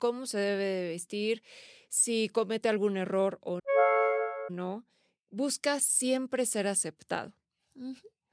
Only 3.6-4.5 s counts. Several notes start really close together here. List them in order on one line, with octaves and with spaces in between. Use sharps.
C#5 A4 F5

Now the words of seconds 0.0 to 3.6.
cómo se debe de vestir, si comete algún error o